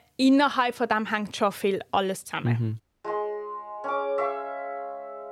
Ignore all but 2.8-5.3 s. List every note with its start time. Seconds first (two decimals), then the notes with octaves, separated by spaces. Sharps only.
3.04 G#3 C6
3.84 C#4 D6
4.18 E5 F5 C#6